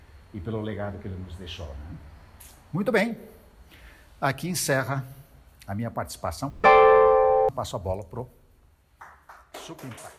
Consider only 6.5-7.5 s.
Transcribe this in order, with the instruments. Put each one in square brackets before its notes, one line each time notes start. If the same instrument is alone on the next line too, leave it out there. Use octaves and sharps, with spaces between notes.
[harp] A4 C5 D5 G5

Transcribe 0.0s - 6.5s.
e pelo legado que ele nos deixou. Né? Muito bem, aqui encerra a minha participação.